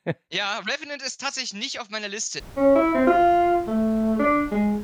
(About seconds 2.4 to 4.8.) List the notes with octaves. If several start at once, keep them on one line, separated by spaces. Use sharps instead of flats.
C#4
E4
C4
F4
A3
D4
G#3